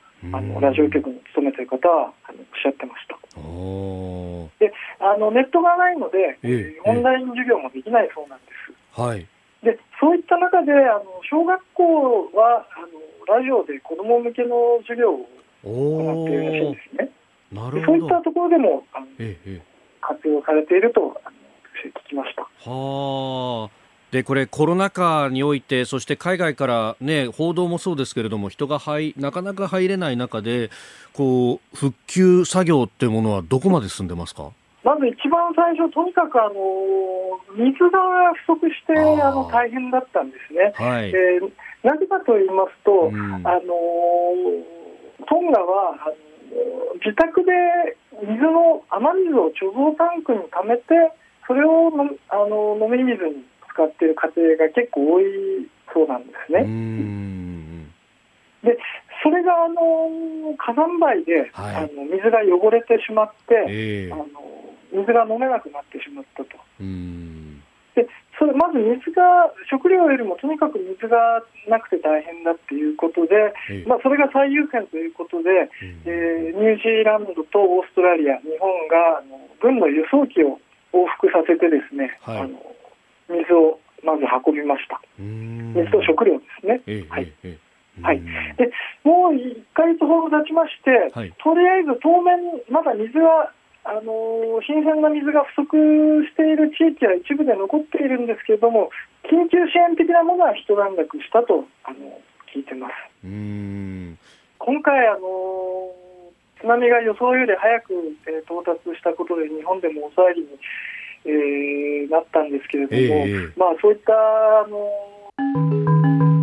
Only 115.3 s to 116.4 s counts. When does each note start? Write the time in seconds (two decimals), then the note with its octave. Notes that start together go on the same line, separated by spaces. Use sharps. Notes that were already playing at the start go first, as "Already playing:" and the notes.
115.39 C#4
115.55 D#3
115.71 G#4
115.87 D#3
116.04 C#4
116.20 D#3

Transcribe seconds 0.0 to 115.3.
あのラジオ局に勤めている方はあのおっしゃってました。であのネットがないので、ええ、オンライン授業もできないそうなんです。はい、でそういった中であの小学校はあのラジオで子ども向けの授業を行っているらしいんですね。なるほど。そういったところでもあの、え、活用されていると聞きました。はあ。でこれ、コロナ禍において、そして海外から、ね、報道もそうですけれども、人が入なかなか入れない中で、こう復旧作業っていうものは、どこまで進んでますか？まず一番最初、とにかくあの水が不足してあの大変だったんですね。はい、えー、なぜかと言いますと、うん、あのトンガはあの自宅で水の雨水を貯蔵タンクに溜めて、それをあの飲み水に使っている家庭が結構多いそうなんですね。でそれがあの火山灰で、はい、あの水が汚れてしまって、えー、あの水が飲めなくなってしまったと。でそれまず水が食料よりもとにかく水がなくて大変だっていうことで、えー、まあ、それが最優先ということで、えー、ニュージーランドとオーストラリア、日本があの軍の輸送機を往復させてですね、はい、あの水をまず運びました。水と食料ですね。えはい。えはい、で もう1か月ほど経ちまして、はい、とりあえず当面、まだ水が、あのー、新鮮な水が不足している地域は一部で残っているんですけれども、緊急支援的なものは一段落したと、あの聞いてます。今回、あのー、津波が予想より早く、えー、到達したことで、日本でも大騒ぎにえー、なったんですけれども、えー、まあ、そういったあの